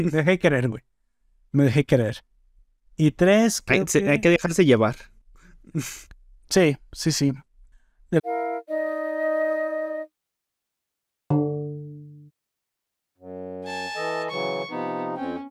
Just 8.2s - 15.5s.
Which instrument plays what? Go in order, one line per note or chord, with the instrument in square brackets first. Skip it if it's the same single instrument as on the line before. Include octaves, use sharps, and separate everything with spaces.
[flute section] E4 A#4 F5
D#4 D5 D#5
[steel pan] D3
[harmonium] F#2
[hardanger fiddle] G#5 A5
[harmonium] E3 A4 D#5
[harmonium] C#3 E3 F#3 [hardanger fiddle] C#6
[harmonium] C3 F3 D#4 [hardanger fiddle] B3
[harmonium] F2 C4 G5 [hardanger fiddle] C#4